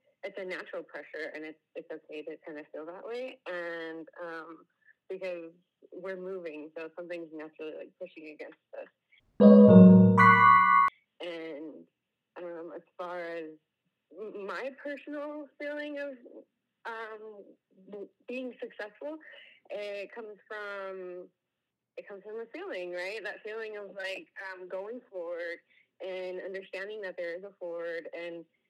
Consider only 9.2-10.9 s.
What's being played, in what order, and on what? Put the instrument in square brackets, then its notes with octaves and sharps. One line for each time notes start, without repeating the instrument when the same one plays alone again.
[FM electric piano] G#3 B4 C#5 D#5
A2 F#3 A#4
B5 C#6 D6 F#6 B6 C7